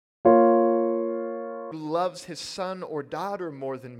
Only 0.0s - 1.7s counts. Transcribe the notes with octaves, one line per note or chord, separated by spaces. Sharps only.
A#3 F4 C#5